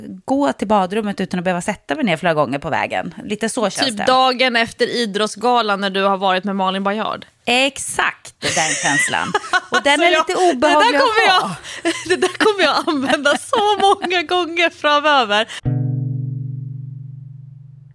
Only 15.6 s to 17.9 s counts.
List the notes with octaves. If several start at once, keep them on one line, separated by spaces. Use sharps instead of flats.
B2 D3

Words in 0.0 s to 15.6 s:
gå till badrummet utan att behöva sätta mig ner flera gånger på vägen? Lite så känns Typ det. dagen efter idrottsgalan när du har varit med Malin Bajard. Exakt den känslan. Och den är Alltså, lite jag- obehaglig det där, jag, det där kommer jag använda så många gånger framöver.